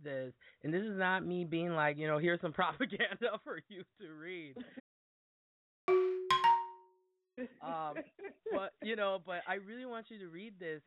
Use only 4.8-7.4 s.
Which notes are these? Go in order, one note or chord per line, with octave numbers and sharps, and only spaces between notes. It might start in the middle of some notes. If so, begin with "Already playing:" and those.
F#4
C6
A#5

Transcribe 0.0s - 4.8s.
this. And this is not me being like you know here's some propaganda for you to read.